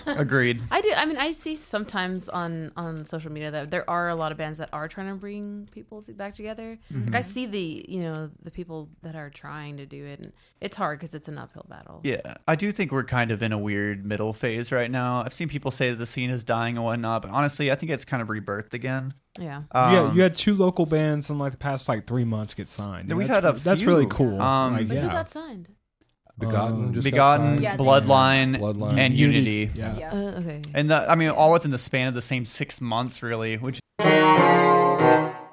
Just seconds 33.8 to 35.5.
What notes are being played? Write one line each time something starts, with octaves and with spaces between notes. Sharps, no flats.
G#3
D#3 F#3
C#3 F3
B2 D#3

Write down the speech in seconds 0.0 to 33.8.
Agreed. I do. I mean, I see sometimes on on social media that there are a lot of bands that are trying to bring people to, back together. Like I see the you know the people that are trying to do it, and it's hard because it's an uphill battle. Yeah, I do think we're kind of in a weird middle phase right now. I've seen people say that the scene is dying and whatnot, but honestly, I think it's kind of rebirthed again. Yeah. yeah, Um, you had two local bands in like the past like three months get signed. Yeah, we've that's, had a That's few. really cool. Um, like, But yeah. who got signed? Begotten Um, just got Begotten, signed. Yeah, Bloodline, Bloodline. and Unity. Yeah. Yeah. Uh, okay. And the, I mean, all within the span of the same six months, really, which